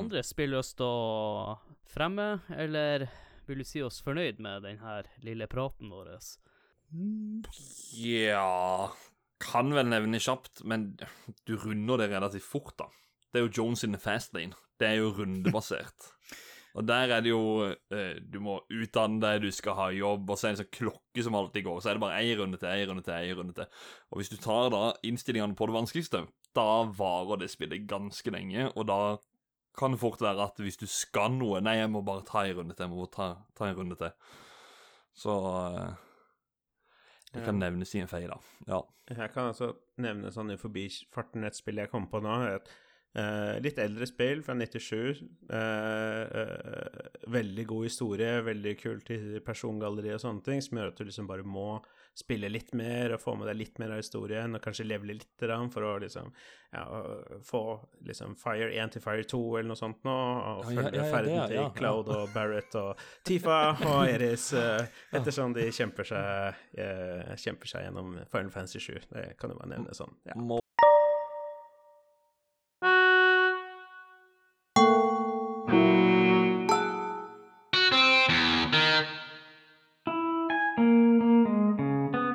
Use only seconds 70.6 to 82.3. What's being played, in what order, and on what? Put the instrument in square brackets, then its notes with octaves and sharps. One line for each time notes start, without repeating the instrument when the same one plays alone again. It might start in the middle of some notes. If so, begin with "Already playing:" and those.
[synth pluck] D5 A#5
[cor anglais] F#4
[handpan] A3 A#3 F#5 [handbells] G5 C#6
[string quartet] A#2 F#3 [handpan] A#3 E4
[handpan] G#4 F#5 [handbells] A5 E6
[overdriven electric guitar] F#4
C4
E2
D#3
[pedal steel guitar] E4
G#5
A#3
A#3
G#3
C#3
B3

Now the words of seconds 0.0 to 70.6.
andre spill lyst til å fremme, eller vil du si oss fornøyd med denne lille praten vår? Ja Kan vel nevne kjapt, men du runder det relativt fort, da. Det er jo Jones in the fast lane. Det er jo rundebasert. Og der er det jo eh, Du må utdanne deg, du skal ha jobb, og så er det en sånn klokke som alltid går. Så er det bare én runde til, én runde til, én runde til. Og hvis du tar da innstillingene på det vanskeligste, da varer det spillet ganske lenge, og da kan det fort være at hvis du skal noe Nei, jeg må bare ta en runde til, jeg må ta, ta en runde til. Så eh, Det kan nevnes i en fei, da. Ja. Jeg kan altså nevne sånn i forbifarten et spill jeg kom på nå. Et eh, litt eldre spill fra 97. Uh, uh, veldig god historie, veldig kult persongalleri og sånne ting, som gjør at du liksom bare må spille litt mer og få med deg litt mer av historien, og kanskje levele litt for å liksom ja, få liksom Fire 1 til Fire 2 eller noe sånt nå, og Ja, følge ja, ja, ferden til. Cloud og Barrett og Tifa og Eris eh, ettersom de kjemper seg, eh, kjemper seg gjennom Final Fantasy 7. Det kan jo bare nevne sånn ja, Må,